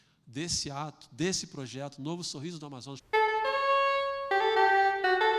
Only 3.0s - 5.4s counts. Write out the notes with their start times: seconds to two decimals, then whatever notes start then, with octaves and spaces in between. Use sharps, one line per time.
3.13 A4
3.28 A4
3.44 C#5
4.31 G4
4.40 A4
4.56 G4
5.04 F#4
5.21 A4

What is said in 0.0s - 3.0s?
desse ato, desse projeto, Novo Sorriso do Amazonas.